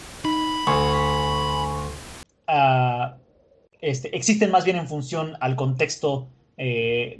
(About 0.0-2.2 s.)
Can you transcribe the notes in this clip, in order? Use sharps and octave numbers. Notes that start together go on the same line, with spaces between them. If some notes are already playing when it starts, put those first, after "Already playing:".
D#4 B5
D2 G#5 C6 C#6